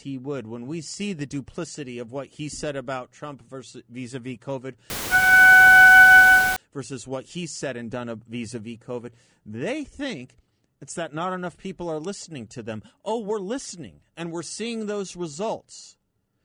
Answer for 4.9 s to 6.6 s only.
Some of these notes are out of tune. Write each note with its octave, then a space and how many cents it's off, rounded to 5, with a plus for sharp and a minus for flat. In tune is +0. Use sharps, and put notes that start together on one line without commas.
F#5 +20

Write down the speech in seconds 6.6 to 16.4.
versus what he said and done vis-a-vis COVID, they think it's that not enough people are listening to them. Oh, we're listening and we're seeing those results.